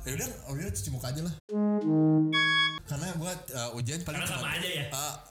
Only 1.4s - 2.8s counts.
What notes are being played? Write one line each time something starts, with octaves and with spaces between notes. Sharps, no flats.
G#3
D#3
C#6 G#6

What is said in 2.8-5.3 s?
Karena gue uh, ujian paling Karena sama aja ya? Ah,